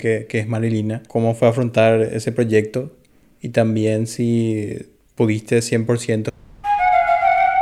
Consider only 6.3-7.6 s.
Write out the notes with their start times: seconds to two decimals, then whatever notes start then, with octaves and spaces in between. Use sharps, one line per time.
6.64 G#5
6.78 F#5
6.92 F5
7.06 F5
7.21 G5
7.27 F#5
7.37 G5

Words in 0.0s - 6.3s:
que, que es Marilina. ¿Cómo fue afrontar ese proyecto? Y también si pudiste 100%